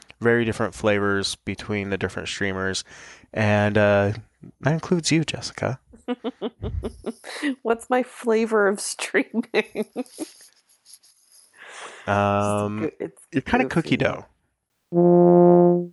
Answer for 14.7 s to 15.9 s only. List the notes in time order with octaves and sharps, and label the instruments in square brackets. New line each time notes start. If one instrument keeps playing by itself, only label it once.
[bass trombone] F3